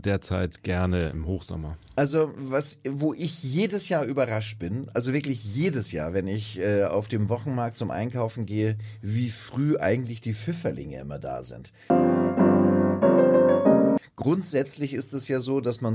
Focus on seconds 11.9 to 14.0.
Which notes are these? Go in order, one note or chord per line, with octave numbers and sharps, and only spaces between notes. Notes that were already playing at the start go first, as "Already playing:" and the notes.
Already playing: G1 G2 F3 C4 F5
G1 G2 F3 C4
G1 G2 F3 C4 C#5
C5
C5
C#5
F1 D#2 C#3 G3 D#5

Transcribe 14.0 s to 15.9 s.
Grundsätzlich ist es ja so, dass man